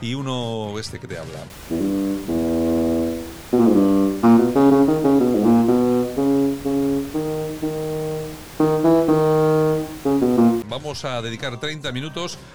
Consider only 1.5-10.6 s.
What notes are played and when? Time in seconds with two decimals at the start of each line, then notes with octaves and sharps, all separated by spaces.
1.70 E2
1.80 G2
2.28 E2
3.53 B2
3.59 A#2
3.67 G#2
3.75 G2
4.23 A#2
4.39 B2
4.55 C#3
4.71 C#3
4.88 D#3
5.04 C#3
5.20 B2
5.34 G#2
5.44 A#2
5.68 B2
6.17 C#3
6.65 C#3
7.14 D#3
7.62 D#3
8.60 D#3
8.84 E3
9.08 D#3
10.05 C#3
10.21 B2
10.38 A#2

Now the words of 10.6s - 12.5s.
Vamos a dedicar 30 minutos